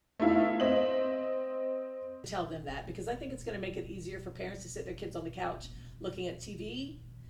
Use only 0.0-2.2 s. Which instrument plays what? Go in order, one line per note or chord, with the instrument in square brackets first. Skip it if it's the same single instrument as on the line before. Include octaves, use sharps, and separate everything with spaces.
[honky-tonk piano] A3 B3 D#4 E4 E5 F5
C4 D#5 F#7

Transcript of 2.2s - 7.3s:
to tell them that because I think it's going to make it easier for parents to sit their kids on the couch looking at TV.